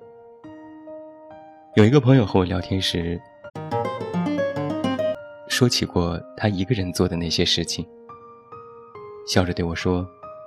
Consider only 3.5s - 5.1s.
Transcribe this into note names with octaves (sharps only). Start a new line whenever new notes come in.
D#3
A#2
C5
A4
F3
D4
C#5
D3
D#4
C4
D#5